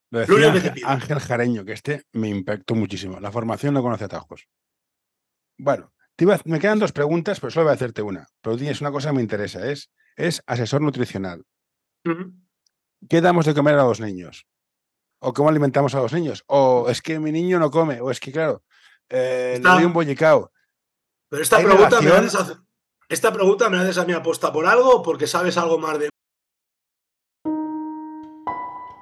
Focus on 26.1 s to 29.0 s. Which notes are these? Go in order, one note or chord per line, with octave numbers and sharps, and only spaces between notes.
D#4
B5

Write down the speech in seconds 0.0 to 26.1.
Lo decía lo Ángel, Ángel Jareño, que este me impactó muchísimo. La formación no conoce atajos. Bueno, iba, me quedan dos preguntas, pero solo voy a hacerte una. Pero tienes una cosa que me interesa, es, es asesor nutricional. Uh -huh. ¿Qué damos de comer a los niños? ¿O cómo alimentamos a los niños? ¿O es que mi niño no come? ¿O es que, claro, eh, Está... le doy un bollicao? Pero esta pregunta me la haces esta pregunta me la haces a mí aposta por algo, porque sabes algo más de